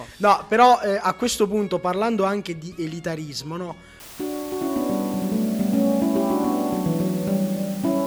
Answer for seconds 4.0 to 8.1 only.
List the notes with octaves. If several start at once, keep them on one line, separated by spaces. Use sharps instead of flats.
D4 F#4
F#4
C#4 E4
B3 D4
G3 B3
F#3
G3
A3
G3 B3
A3 C#4
C#4 E4
E4 G4
D4 F#4
B3 D4
F#3
E3
F#3
G3
C#4 E4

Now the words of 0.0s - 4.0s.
No, però eh, a questo punto, parlando anche di elitarismo no?